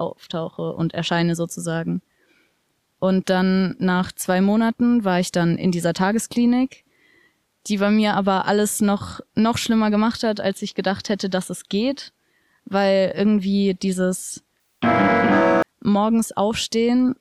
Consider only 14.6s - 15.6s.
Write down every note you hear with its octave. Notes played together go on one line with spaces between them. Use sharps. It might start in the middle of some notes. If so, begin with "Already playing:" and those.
F#2 A#2 E3 A#3 E4
G2
A#2
G2 B2 F#3 B3 E4